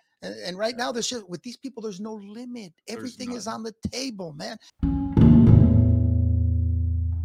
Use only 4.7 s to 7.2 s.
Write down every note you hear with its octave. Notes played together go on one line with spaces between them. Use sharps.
C#4
D#2 A2
E2 A2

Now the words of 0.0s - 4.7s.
And, and right now, there's just with these people. There's no limit. Everything is on the table, man.